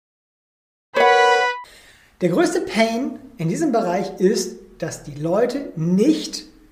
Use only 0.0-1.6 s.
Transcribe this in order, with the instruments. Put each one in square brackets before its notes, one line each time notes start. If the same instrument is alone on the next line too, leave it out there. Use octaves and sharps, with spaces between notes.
[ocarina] A#4 [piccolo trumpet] B4 [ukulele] C#5 F#5 [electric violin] B5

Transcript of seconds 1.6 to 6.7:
Der größte Pain in diesem Bereich ist, dass die Leute nicht